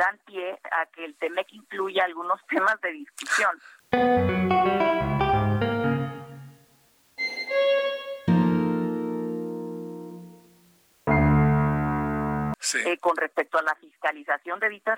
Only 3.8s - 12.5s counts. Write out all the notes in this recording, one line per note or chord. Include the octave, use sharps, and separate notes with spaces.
B3
F#2
F#3
F#4
G3
E4
C#2
G4
G#2
A#3
C#3
C7
C#5
F3 A#3 D#4 A4 A#4
D2 C7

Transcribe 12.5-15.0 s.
eh, con respecto a la fiscalización de dichas